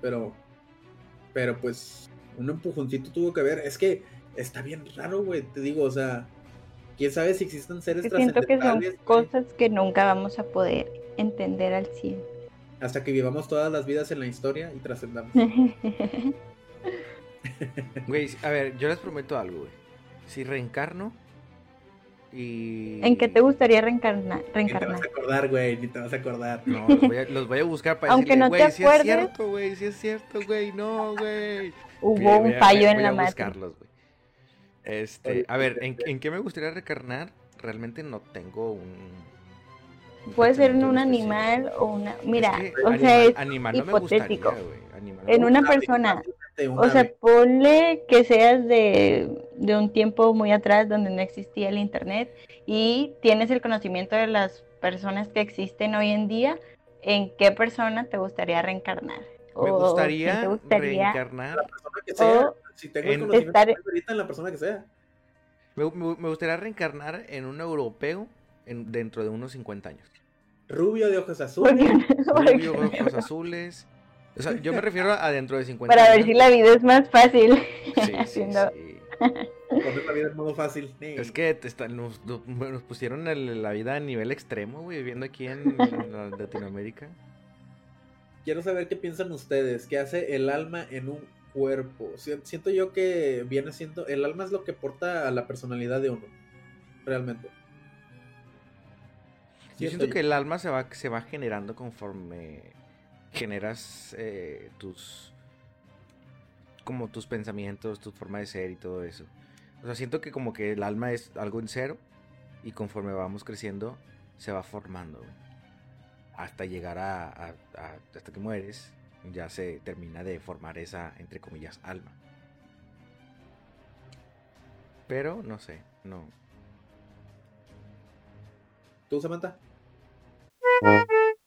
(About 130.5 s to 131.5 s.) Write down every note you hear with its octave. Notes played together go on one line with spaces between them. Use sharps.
B4
G#2 A#4
A4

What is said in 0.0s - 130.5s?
pero. Pero pues. Un empujoncito tuvo que ver. Es que está bien raro, güey. Te digo, o sea. Quién sabe si existen seres Siento que son cosas que nunca vamos a poder entender al 100. Hasta que vivamos todas las vidas en la historia y trascendamos. Güey, a ver, yo les prometo algo, güey. Si reencarno, y... ¿En qué te gustaría reencarnar? reencarnar? Ni te vas a acordar, güey, ni te vas a acordar. No, los voy a, buscar para Aunque no güey, si es cierto, güey, si es cierto, güey, no, güey. Hubo un fallo en la madre. buscarlos, güey. Este, a ver, ¿en, ¿en, qué me gustaría reencarnar? Realmente no tengo un... Puede ser en un animal o una... Mira, o sea, es hipotético. en una persona o sea, ponle que seas de, un tiempo muy atrás donde no existía el Internet y tienes el conocimiento de las personas que existen hoy en día, ¿en qué persona te gustaría reencarnar? Me gustaría, reencarnar. si tengo el conocimiento ahorita en la persona que sea. Me, gustaría reencarnar en un europeo en, dentro de unos 50 años. Rubio de ojos azules. Rubio de ojos azules. O sea, yo me refiero a dentro de 50 Para ver si la vida es más fácil. Sí, sí, sí. La vida en modo fácil. Es que nos, pusieron la vida a nivel extremo, güey, viviendo aquí en, Latinoamérica. Quiero saber qué piensan ustedes. ¿Qué hace el alma en un cuerpo? Siento yo que viene siendo. El alma es lo que porta a la personalidad de uno. Realmente. Yo siento que el alma se va, se va generando conforme generas eh, tus como tus pensamientos, tu forma de ser y todo eso. O sea, siento que como que el alma es algo en cero y conforme vamos creciendo se va formando. Hasta llegar a, hasta que mueres, ya se termina de formar esa, entre comillas, alma. Pero no sé, no. ¿Tú, Samantha?